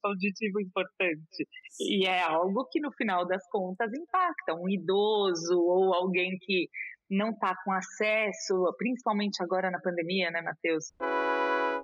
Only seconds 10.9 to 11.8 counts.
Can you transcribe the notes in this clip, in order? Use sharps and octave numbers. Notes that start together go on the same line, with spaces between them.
C#4 E4 F#4 G#4 B4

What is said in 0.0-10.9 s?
auditivo importante. E é algo que no final das contas impacta. Um idoso ou alguém que não está com acesso, principalmente agora na pandemia, né, Matheus,